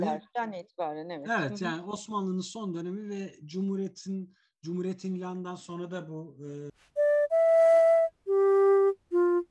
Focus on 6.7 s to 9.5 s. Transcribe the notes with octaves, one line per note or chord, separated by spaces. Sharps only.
D5
E5
G4
F4